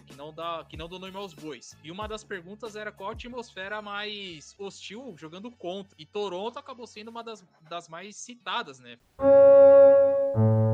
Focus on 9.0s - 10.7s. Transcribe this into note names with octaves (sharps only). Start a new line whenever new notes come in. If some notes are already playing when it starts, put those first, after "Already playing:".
C#4
A2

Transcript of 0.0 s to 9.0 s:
Que não dá, que não dão nome aos bois. E uma das perguntas era qual a atmosfera mais hostil jogando contra. E Toronto acabou sendo uma das, das mais citadas, né?